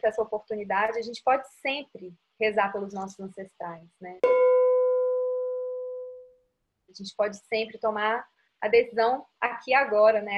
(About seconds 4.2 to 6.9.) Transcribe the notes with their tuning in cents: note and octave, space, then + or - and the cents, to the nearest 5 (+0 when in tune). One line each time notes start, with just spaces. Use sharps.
B4 +35